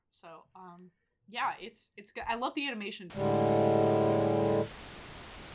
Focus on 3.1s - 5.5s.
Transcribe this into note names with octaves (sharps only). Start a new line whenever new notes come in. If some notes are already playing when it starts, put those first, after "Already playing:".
A2 D3 G3 G#3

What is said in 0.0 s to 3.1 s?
So, um, yeah, it's it's good. I love the animation